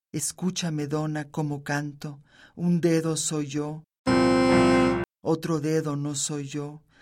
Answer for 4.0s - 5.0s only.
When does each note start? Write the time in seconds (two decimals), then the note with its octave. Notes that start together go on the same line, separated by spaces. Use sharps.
4.07 C2 A#2 F3 C4
4.49 C2 A#2 F3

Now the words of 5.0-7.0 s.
otro dedo no soy yo,